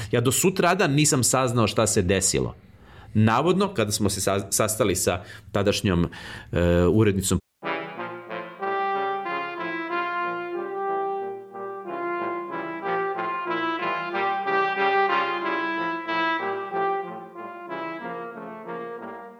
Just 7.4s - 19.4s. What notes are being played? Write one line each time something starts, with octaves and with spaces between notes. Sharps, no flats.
C#3 E3 G3
A#2 F3
A2 F3
A2 G3 G4
C#3 G3
C#3 F3 F4
A2 F3 E4
C#3 G3 F4
A#2 F3
C#3 G3 G4
A2 E3 G3
A#2 G3
A#2 G3 G4
C#3 E3 G3 F4
A2 E3 G3
C#3 E3 G3 E4
A#2 F3 G4
A2 F3 F4
A#2 F3 E4
A2 E3 G3 F4
A#2 G3 G4
C#3 E3 G3 G4
C#3 G3 G4
C#3 G3 F4
C#3 G3 E4
A2 F3
A2 F3 E4
A#2 G3 G4
A2 F3 G4
A2 F3
A2 G3 F4
C#3 E3 G3 E4
C#3 F3 A#3
C#3 F3 A3
C#3 F3 A#3
A2 G3 A#3